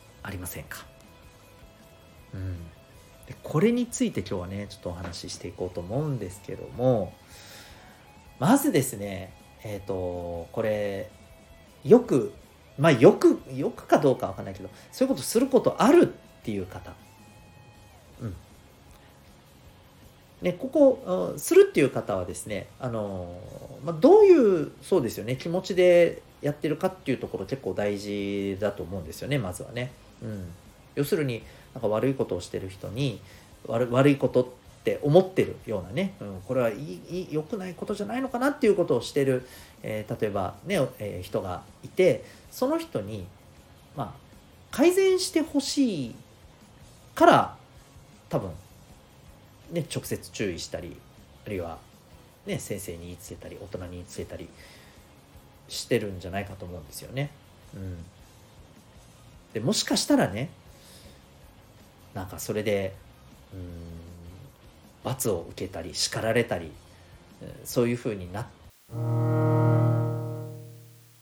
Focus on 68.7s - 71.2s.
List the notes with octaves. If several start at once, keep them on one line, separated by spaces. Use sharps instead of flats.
A#2 D#3